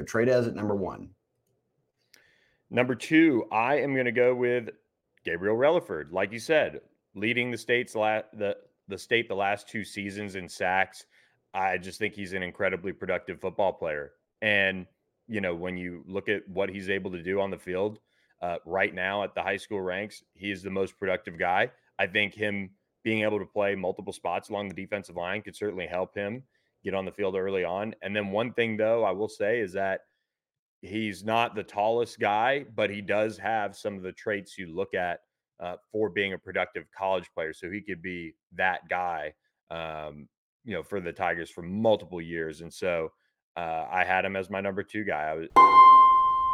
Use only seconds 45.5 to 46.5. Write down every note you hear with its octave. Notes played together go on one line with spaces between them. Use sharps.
C6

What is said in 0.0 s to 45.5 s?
Trey'Dez at number one. Number two, I am going to go with Gabriel Relaford. Like you said, leading the state's la- the the state the last two seasons in sacks I just think he's an incredibly productive football player. And, you know, when you look at what he's able to do on the field uh, right now at the high school ranks, he is the most productive guy. I think him being able to play multiple spots along the defensive line could certainly help him get on the field early on. And then one thing, though, I will say is that he's not the tallest guy, but he does have some of the traits you look at uh, for being a productive college player. So he could be that guy um, you know, for the Tigers for multiple years. And so uh, I had him as my number two guy.